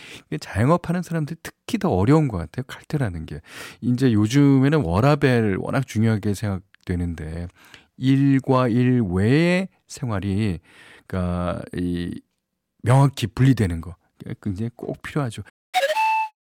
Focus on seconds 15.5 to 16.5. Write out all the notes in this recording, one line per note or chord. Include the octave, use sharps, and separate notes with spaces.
F#5
C#5
D#5
A5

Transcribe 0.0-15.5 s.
자영업 하는 사람들이 특히 더 어려운 것 같아요. 칼퇴라는 게. 이제 요즘에는 워라벨 워낙 중요하게 생각 되는데 일과 일 외의 생활이 그러니까 이 명확히 분리되는 거 굉장히 꼭 필요하죠.